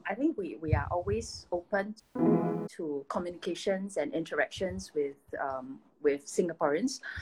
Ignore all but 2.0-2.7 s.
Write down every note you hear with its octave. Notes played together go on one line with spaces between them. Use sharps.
E3 F3 G#3 B3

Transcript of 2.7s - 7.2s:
to communications and interactions with um, with Singaporeans.